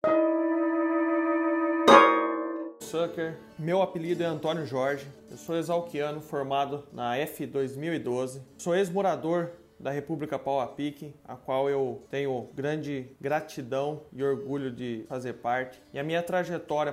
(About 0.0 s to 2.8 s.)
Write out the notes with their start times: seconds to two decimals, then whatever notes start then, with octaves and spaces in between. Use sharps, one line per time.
0.04 D#4 E4 D5 D#5
1.88 A#4 C5 C#5 G#5 D#6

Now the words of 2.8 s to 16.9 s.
Sucker. Meu apelido é Antônio Jorge. Eu sou exalquiano formado na F 2012. Sou ex-morador da República Pau a Pique, a qual eu tenho grande gratidão e orgulho de fazer parte. E a minha trajetória